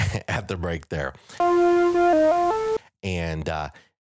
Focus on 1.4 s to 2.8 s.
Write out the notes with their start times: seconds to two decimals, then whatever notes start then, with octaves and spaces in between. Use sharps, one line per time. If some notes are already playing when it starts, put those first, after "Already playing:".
Already playing: F4
1.94 F4
2.13 D#4
2.31 F4
2.50 A4